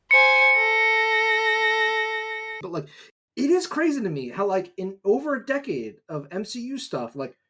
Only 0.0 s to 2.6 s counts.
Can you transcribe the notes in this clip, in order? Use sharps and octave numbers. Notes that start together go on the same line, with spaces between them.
C5 G#5 C#7
A4 A#6